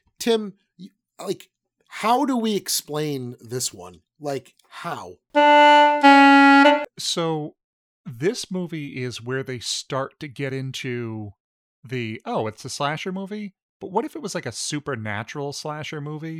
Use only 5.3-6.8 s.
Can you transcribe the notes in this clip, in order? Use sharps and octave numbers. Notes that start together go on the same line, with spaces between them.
D4
C#4
D4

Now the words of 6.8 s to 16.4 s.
So this movie is where they start to get into the oh, it's a slasher movie. But what if it was like a supernatural slasher movie?